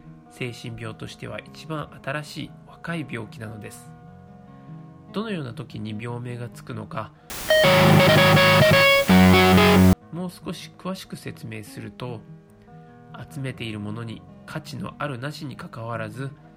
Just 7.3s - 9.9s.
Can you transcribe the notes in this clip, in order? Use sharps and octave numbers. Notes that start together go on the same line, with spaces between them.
D#5
G#2 D#3 F#3 C#5
C#5
D#5
C#5
C#5
D#5
C#5
F#2 F#3
F#4
G#4